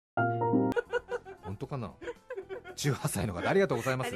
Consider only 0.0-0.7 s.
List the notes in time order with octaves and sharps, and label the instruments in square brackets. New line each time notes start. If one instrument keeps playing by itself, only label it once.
[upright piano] A#2 F5 F6
A#4 A#5
G3 C4 D#4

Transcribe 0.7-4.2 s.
本当かな？18歳の方ありがとうございます。